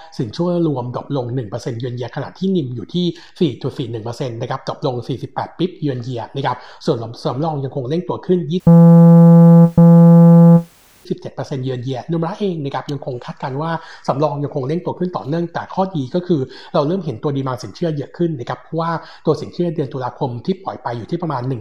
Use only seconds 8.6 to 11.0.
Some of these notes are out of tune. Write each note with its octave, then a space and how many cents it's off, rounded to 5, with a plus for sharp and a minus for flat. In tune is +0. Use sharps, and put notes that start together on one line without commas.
E3 +35
E3 +40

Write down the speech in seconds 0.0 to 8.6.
สินเชื่อรวม drop ลง 1% year on year ขณะที่ NIM อยู่ที่ 4.41%นะครับ drop ลง 48 bips year on year นะครับ ส่วนสำรองยังคงเร่งตัวขึ้น